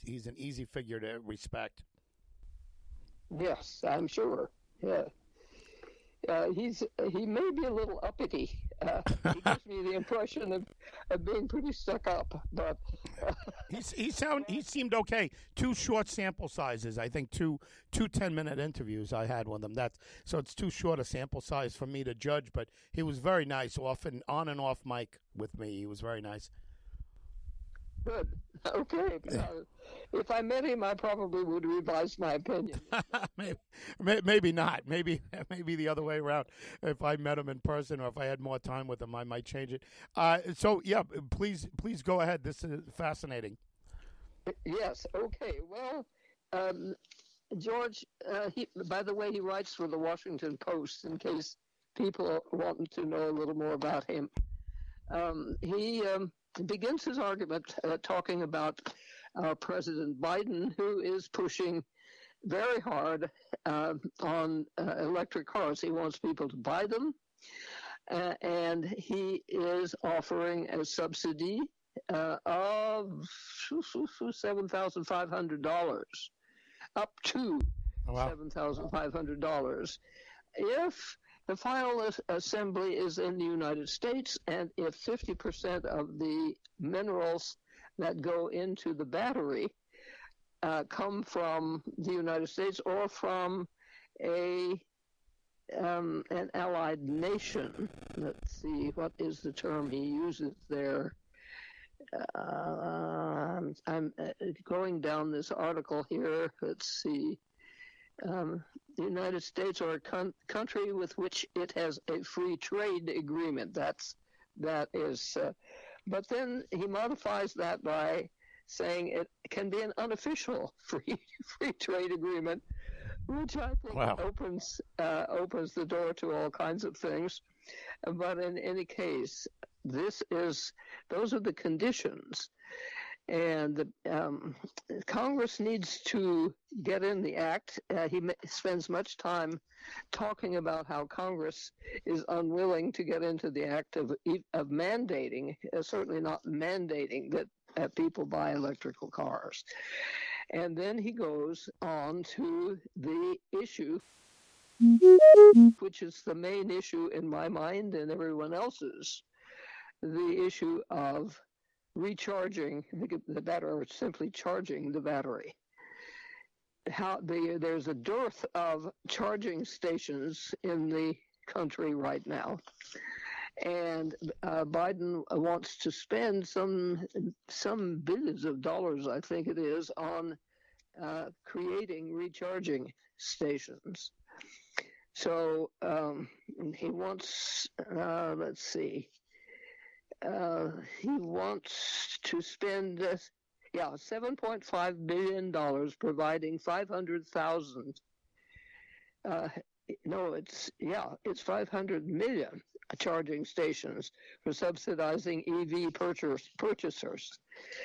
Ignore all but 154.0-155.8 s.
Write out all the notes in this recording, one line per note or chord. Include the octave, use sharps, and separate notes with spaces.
A#3
F#4
D#5
G#4
A#3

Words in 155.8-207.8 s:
which is the main issue in my mind and everyone else's, the issue of recharging the, battery or simply charging the battery. how the, there's a dearth of charging stations in the country right now. And uh, Biden wants to spend some some billions of dollars, I think it is, on uh, creating recharging stations. So um, he wants, uh, let's see, uh, he wants to spend, uh, yeah, $7.5 billion providing 500,000. Uh, no, it's, yeah, it's 500 million charging stations for subsidizing EV purchase, purchasers.